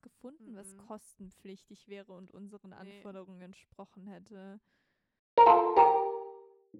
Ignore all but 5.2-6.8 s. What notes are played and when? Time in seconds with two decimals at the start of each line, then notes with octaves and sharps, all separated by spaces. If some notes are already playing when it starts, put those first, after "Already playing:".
5.38 A#4
5.46 F4 A4
5.77 G4 A#4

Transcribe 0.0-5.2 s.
gefunden, was Mhm. kostenpflichtig wäre und unseren Nee. Anforderungen entsprochen hätte.